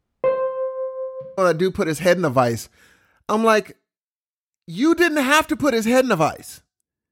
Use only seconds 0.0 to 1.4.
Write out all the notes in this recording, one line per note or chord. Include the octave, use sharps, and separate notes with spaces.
C5